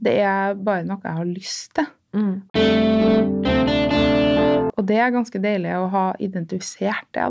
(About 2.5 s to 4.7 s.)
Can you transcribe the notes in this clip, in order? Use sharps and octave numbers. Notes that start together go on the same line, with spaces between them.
F2 D3 G3 A3 D4
F2 D3 G3 D4
D2 C3 F3 C4
D4
D2 C3 F3 D4
C3 F3 A3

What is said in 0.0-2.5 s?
Det er bare noe jeg har lyst til. Mm.